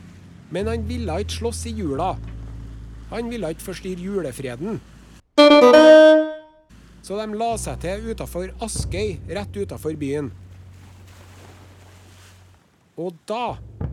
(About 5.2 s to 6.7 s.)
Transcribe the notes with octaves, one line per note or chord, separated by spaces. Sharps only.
D4
D4
B3
D#4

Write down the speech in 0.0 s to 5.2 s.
Men han ville ikke slåss i jula. Han ville ikke forstyrre julefreden.